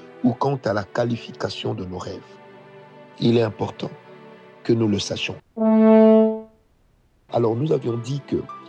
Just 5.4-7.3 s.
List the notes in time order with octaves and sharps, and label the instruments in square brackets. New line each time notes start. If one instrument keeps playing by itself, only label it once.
[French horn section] A3